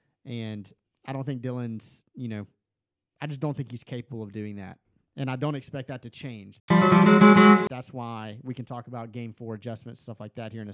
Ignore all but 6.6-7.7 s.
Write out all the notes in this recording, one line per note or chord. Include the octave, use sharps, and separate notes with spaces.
F3 G3
F#3
F3 G3
F#3 G#3
F#3 G#3
F#3 G#3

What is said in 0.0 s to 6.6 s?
And I don't think Dillon's, you know, I just don't think he's capable of doing that. And I don't expect that to change.